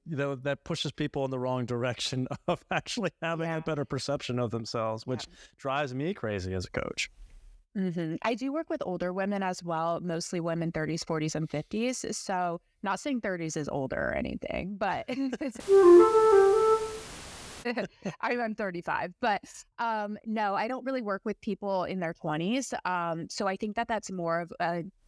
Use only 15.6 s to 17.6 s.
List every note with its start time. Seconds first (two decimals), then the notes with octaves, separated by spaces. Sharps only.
15.68 G4
15.83 F4
15.98 A4
16.12 A4
16.32 G4
16.53 A4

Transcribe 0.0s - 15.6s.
you know that pushes people in the wrong direction of actually having yeah. a better perception of themselves, which yeah. drives me crazy as a coach. Mm-hmm. I do work with older women as well, mostly women 30s, 40s, and 50s. So, not saying 30s is older or anything, but